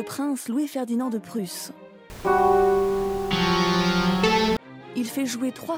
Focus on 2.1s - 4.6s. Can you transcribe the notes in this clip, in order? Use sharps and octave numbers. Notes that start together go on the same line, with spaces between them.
G3 F#4
F3 F#3
A3 A4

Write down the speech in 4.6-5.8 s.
Il fait jouer trois